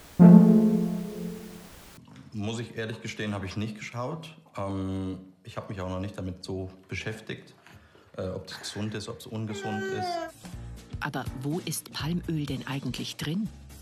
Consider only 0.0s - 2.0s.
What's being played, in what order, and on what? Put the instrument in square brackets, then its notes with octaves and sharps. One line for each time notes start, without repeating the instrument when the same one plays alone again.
[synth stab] F3 G#3 A3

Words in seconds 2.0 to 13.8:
muss ich ehrlich gestehen, habe ich nicht geschaut. Ähm, ich habe mich auch noch nicht damit so beschäftigt, äh, ob es gesund ist, ob es ungesund ist. Aber wo ist Palmöl denn eigentlich drin?